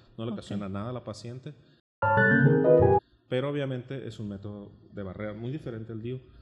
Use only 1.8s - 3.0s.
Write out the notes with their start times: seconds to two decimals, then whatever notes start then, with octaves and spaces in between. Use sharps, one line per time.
2.02 G#2 C#5 A5 B5 F6
2.17 B2 G3 A4 F#6 A6
2.31 C#3 A#3 G6
2.44 D#3 C4 G#4 A#4
2.64 F4 B4 D#5
2.79 F#2 B2 G4 G#5